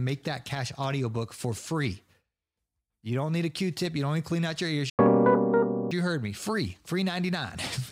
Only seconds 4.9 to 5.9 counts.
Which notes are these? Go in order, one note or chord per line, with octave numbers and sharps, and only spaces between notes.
B2 G3 A#3 C#4 C#5
B4
A#4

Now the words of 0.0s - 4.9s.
Make That Cash audiobook for free. You don't need a Q-tip. You don't need to clean out your ears.